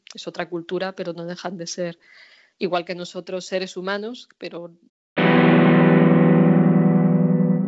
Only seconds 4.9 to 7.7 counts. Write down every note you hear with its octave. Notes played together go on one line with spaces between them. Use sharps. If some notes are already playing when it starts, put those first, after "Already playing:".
E3 F#3 G3 B3